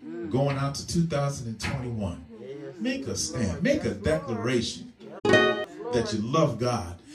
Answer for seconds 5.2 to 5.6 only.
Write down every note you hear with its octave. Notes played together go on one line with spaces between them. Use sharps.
F#4 G#4 D#5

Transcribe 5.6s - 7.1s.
that you love God